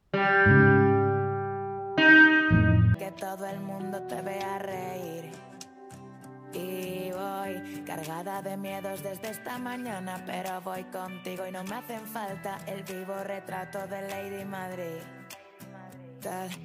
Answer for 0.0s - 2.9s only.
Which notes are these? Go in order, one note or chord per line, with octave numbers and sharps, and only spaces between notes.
G3
G#2 C#3
D#4
A1 F2 A2